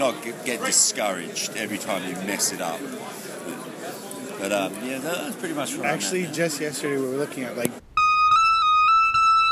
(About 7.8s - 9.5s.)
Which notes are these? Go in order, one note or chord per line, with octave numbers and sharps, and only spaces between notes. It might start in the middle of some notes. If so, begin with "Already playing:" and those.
D#6
D#6
E6
D#6
E6
E6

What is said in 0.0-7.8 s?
Not get, get discouraged every time you mess it up. But um, yeah, that's pretty much what Actually, just yesterday we were looking at like